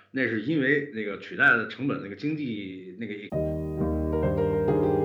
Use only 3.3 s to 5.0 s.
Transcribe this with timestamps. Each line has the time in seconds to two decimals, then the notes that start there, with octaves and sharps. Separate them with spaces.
3.32 D#2 D#3 G3 D#5
3.77 D#2 D#3 G3
4.13 A#4
4.22 G2 D#3 G3 C5
4.37 A#4
4.53 A#4
4.68 G2 D#3 G3 G#4
4.83 G4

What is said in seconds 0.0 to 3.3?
那是因为那个取代的成本，那个经济那个